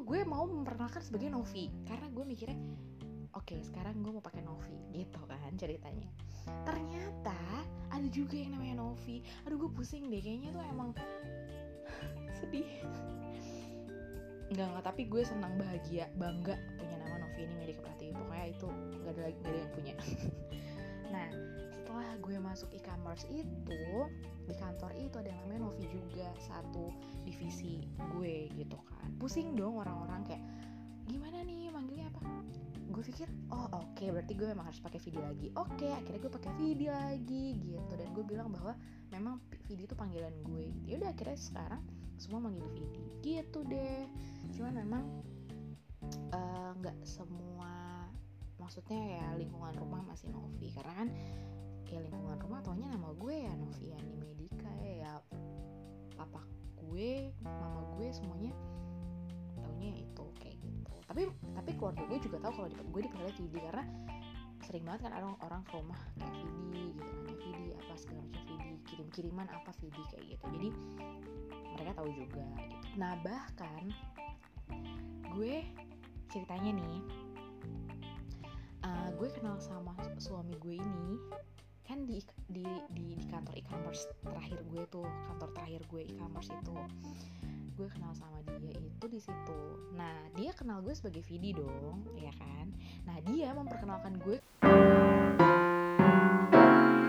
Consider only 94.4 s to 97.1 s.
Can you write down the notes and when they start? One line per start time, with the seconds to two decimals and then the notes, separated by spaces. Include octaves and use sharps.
94.62 C#2 F#2 D4 G4
95.39 F3 B5
95.99 G2 F#3
96.52 C#3 A#3 C4 C#4 E4 F#4